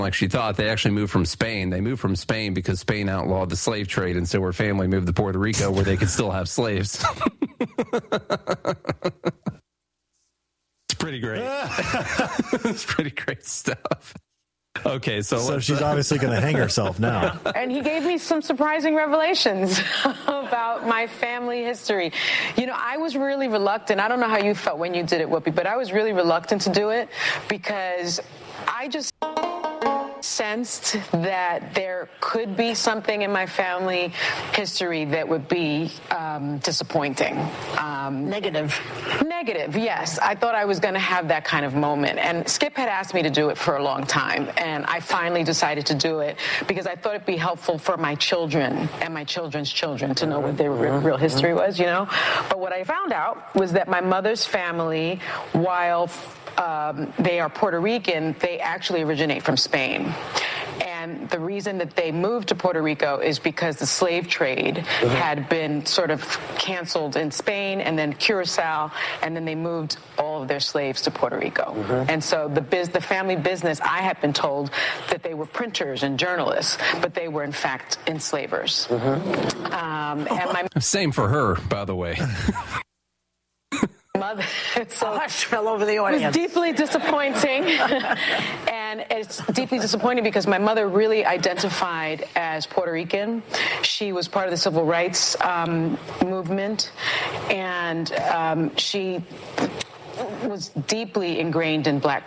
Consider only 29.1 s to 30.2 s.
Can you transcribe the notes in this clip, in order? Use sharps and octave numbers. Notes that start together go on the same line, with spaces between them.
D#4
D#4
F4
D#4
A#3
C#4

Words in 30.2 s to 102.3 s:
sensed that there could be something in my family history that would be um, disappointing. Um, negative. Negative, yes. I thought I was going to have that kind of moment. And Skip had asked me to do it for a long time. And I finally decided to do it because I thought it'd be helpful for my children and my children's children to know what their real, real history was, you know? But what I found out was that my mother's family, while um, they are Puerto Rican, they actually originate from Spain. And the reason that they moved to Puerto Rico is because the slave trade uh-huh. had been sort of canceled in Spain and then Curacao, and then they moved all of their slaves to Puerto Rico. Uh-huh. And so the biz, the family business, I had been told that they were printers and journalists, but they were in fact enslavers. Uh-huh. Um, and my Same for her, by the way. mother so hush fell over the audience. It was deeply disappointing, and it's deeply disappointing because my mother really identified as Puerto Rican. She was part of the civil rights um, movement, and um, she was deeply ingrained in black